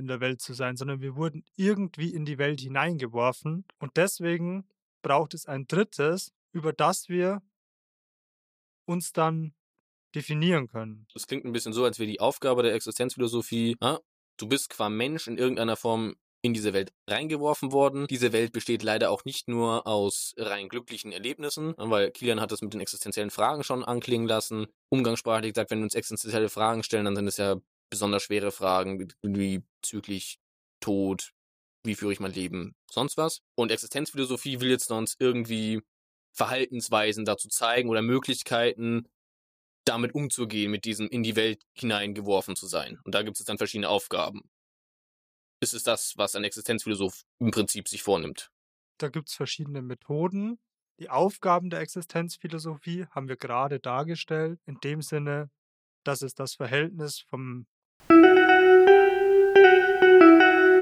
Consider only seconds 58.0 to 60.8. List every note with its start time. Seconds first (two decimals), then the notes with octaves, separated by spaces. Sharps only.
58.10 E4
58.23 F#4
58.36 F#4
58.49 F#4
58.87 G4
59.56 G4
59.64 F#4
60.02 F#4
60.21 E4
60.40 F#4